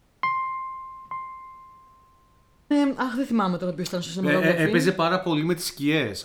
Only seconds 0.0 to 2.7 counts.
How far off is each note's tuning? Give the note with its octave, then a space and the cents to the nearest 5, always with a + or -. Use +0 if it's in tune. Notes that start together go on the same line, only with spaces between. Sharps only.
C6 +10
C6 +5